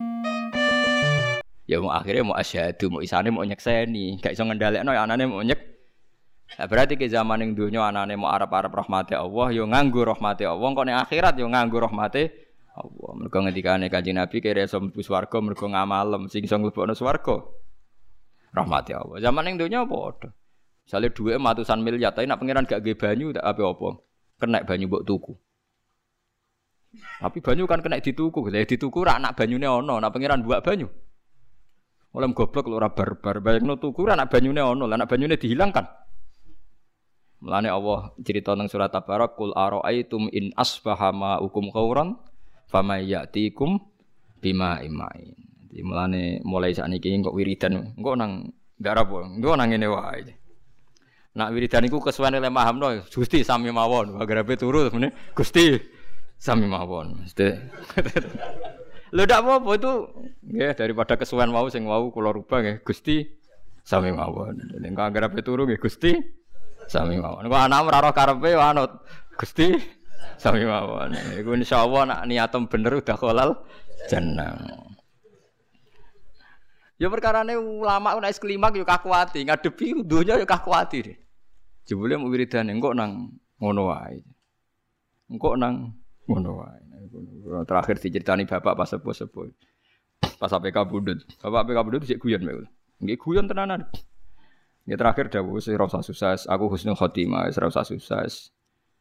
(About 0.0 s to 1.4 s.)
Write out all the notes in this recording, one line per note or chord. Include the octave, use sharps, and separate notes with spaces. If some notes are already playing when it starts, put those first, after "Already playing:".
Already playing: A#3
D#5
B3 D5
B3
B3
D3
B2